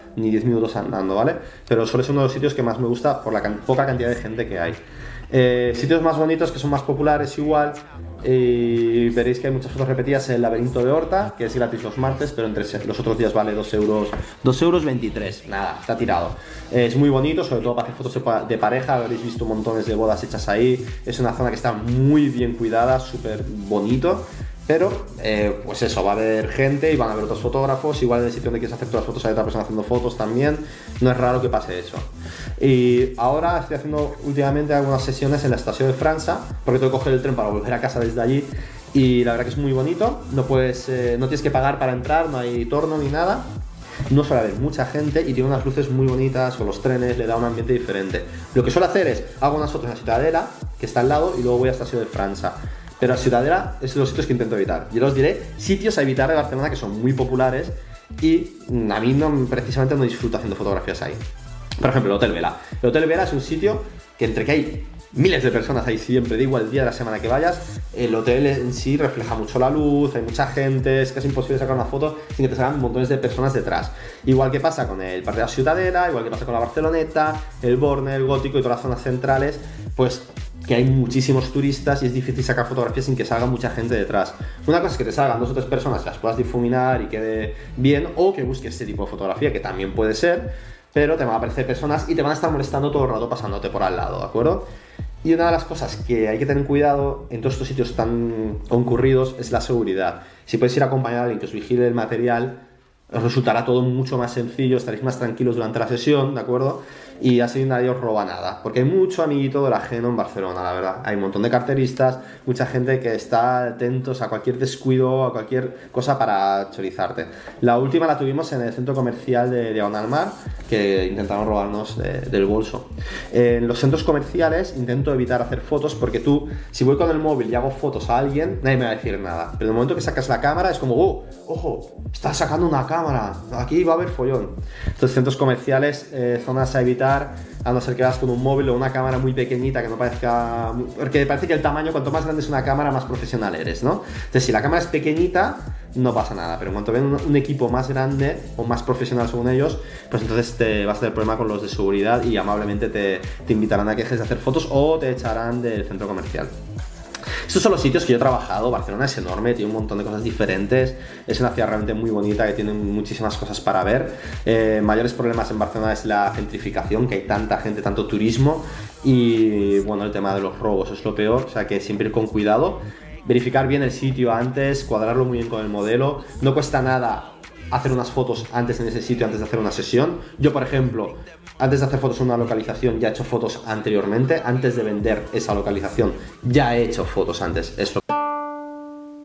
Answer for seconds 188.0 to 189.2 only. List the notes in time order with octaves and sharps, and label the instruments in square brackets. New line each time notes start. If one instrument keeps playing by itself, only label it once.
[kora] D4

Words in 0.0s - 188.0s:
ni 10 minutos andando, ¿vale? Pero suele ser uno de los sitios que más me gusta por la poca cantidad de gente que hay. Eh, sitios más bonitos que son más populares igual y veréis que hay muchas fotos repetidas en el laberinto de Horta, que es gratis los martes, pero entre los otros días vale 2 euros, 2 euros 23, nada, está tirado. Es muy bonito, sobre todo para hacer fotos de pareja, habréis visto montones de bodas hechas ahí, es una zona que está muy bien cuidada, súper bonito. Pero, eh, pues eso, va a haber gente y van a haber otros fotógrafos. Igual en el sitio donde quieres hacer todas las fotos hay otra persona haciendo fotos también. No es raro que pase eso. Y ahora estoy haciendo últimamente algunas sesiones en la estación de Francia, porque tengo que coger el tren para volver a casa desde allí. Y la verdad que es muy bonito. No, puedes, eh, no tienes que pagar para entrar, no hay torno ni nada. No suele haber mucha gente y tiene unas luces muy bonitas con los trenes, le da un ambiente diferente. Lo que suelo hacer es, hago unas fotos en la Ciudadela, que está al lado, y luego voy a la estación de Francia. Pero a Ciudadela es los sitios que intento evitar. Yo os diré sitios a evitar de Barcelona que son muy populares y a mí no, precisamente no disfruto haciendo fotografías ahí. Por ejemplo, el Hotel Vela. El Hotel Vela es un sitio que entre que hay miles de personas ahí siempre, da igual el día de la semana que vayas, el hotel en sí refleja mucho la luz, hay mucha gente, es casi imposible sacar una foto sin que te salgan montones de personas detrás. Igual que pasa con el Parque de la Ciudadela, igual que pasa con la Barceloneta, el Borne, el Gótico y todas las zonas centrales, pues que hay muchísimos turistas y es difícil sacar fotografías sin que salga mucha gente detrás. Una cosa es que te salgan dos o tres personas, las puedas difuminar y quede bien, o que busques este tipo de fotografía, que también puede ser, pero te van a aparecer personas y te van a estar molestando todo el rato pasándote por al lado, ¿de acuerdo? Y una de las cosas que hay que tener cuidado en todos estos sitios tan concurridos es la seguridad. Si puedes ir acompañado de alguien que os vigile el material, resultará todo mucho más sencillo, estaréis más tranquilos durante la sesión, ¿de acuerdo? y así nadie os roba nada. Porque hay mucho amiguito del ajeno en Barcelona, la verdad. Hay un montón de carteristas, mucha gente que está atentos a cualquier descuido, a cualquier cosa para chorizarte. La última la tuvimos en el centro comercial de Diagonal Mar, que intentaron robarnos del bolso. En los centros comerciales intento evitar hacer fotos porque tú, si voy con el móvil y hago fotos a alguien, nadie me va a decir nada. Pero en el momento que sacas la cámara es como, oh, ojo, estás sacando una cámara, aquí va a haber follón. Entonces, centros comerciales, eh, zonas a evitar a no ser que vas con un móvil o una cámara muy pequeñita que no parezca. Porque parece que el tamaño, cuanto más grande es una cámara, más profesional eres, ¿no? Entonces, si la cámara es pequeñita, no pasa nada, pero en cuanto ven un, equipo más grande o más profesional según ellos, pues entonces te vas a tener problema con los de seguridad y amablemente te, te invitarán a que dejes de hacer fotos o te echarán del centro comercial. Estos son los sitios que yo he trabajado. Barcelona es enorme, tiene un montón de cosas diferentes. Es una ciudad realmente muy bonita que tiene muchísimas cosas para ver. Eh, mayores problemas en Barcelona es la gentrificación, que hay tanta gente, tanto turismo. Y bueno, el tema de los robos es lo peor. O sea que siempre ir con cuidado. Verificar bien el sitio antes, cuadrarlo muy bien con el modelo. No cuesta nada hacer unas fotos antes en ese sitio, antes de hacer una sesión. Yo, por ejemplo, antes de hacer fotos en una localización ya he hecho fotos anteriormente, antes de vender esa localización ya he hecho fotos antes, es lo